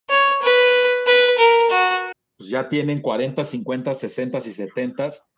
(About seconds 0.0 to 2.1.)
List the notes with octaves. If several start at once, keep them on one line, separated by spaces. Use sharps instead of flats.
C#5
B4
B4
A#4
F#4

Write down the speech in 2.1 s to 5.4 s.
pues ya tienen 40, 50, 60 y 70